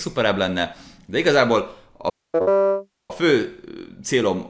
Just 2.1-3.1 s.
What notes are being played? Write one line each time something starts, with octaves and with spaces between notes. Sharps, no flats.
E3
F#2
G3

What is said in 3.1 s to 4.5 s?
fő célom